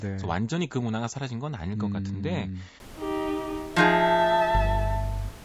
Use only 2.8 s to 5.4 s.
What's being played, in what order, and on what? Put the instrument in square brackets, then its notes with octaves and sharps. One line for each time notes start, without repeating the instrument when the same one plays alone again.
[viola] D#4 G4
[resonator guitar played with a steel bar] F3 D#4 G#4 [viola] E5 A5
[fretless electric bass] G1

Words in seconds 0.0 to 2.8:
그래서 완전히 그 문화가 사라진 건 아닐 것 같은데 음,